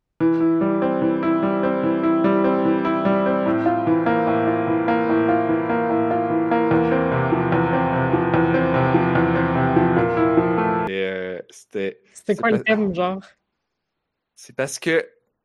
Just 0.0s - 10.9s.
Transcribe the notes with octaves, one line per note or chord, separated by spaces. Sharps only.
E3
E4
G3
C4
E3
E4
G3
C4
E3
E4
G3
C4
E3
E4
G3
C4
A2
F4
E3
A#3
A2
F4
E3
A#3
A2
F4
E3
A#3
A2
F4
E3
A#3
E2
C4
C3
F3
E2
C4
C3
F3
E2
C4
C3
F3
E2
C4
C3
F3
A#2
E4
F3
A3